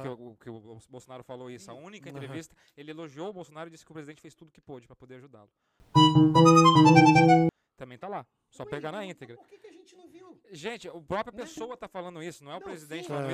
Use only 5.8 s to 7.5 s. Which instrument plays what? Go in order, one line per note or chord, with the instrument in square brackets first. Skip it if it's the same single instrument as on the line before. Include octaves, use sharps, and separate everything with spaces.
[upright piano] D#3 [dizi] B5
[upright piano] D#3
[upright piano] E3 [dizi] B5
[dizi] D#6
D#6
C6
[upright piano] D#3 [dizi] B5
[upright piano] E3 [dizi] A5
[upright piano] D#3 [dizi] G5
[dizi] A5
[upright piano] E3 [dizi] G5
[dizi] F#5